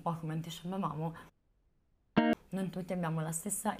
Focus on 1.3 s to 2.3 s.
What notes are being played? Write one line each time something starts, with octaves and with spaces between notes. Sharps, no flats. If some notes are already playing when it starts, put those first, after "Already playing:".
A#3 D#4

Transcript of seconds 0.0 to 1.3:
po' come anticipavamo,